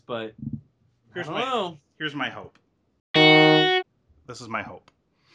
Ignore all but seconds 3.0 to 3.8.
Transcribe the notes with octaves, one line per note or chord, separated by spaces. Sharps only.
D#3 F#4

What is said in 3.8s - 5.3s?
This is my hope.